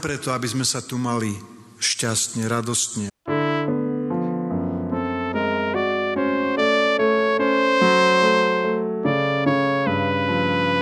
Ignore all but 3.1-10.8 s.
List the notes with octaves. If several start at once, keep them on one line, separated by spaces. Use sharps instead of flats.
D3 E4
B3
F3
F#2
C4 A4
G#3 A#4
F#4 D5
C#4 C5
A3 D5
A3 C#5
C#4 C5
F#3
A3
A3
C#3 D5
C#3 C#5
G2 B4
F3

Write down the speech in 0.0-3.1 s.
preto, aby sme sa tu mali šťastne, radostne